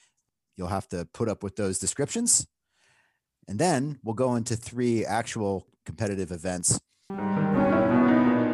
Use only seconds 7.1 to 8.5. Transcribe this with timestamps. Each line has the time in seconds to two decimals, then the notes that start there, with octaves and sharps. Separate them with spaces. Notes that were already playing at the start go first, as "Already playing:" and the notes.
Already playing: G3
7.18 G#2
7.37 D#3
7.54 B2 C#4
7.72 E4
7.90 B2 B3
8.08 D#4
8.26 A#2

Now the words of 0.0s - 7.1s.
You'll have to put up with those descriptions. And then we'll go into three actual competitive events.